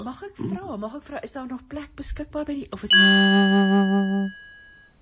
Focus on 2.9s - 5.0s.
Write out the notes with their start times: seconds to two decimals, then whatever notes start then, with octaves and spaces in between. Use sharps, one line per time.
2.91 G3 G#6 F#7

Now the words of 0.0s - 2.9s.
Mag ek vra, mag ek vra is daar nog plek beskikbaar by die of is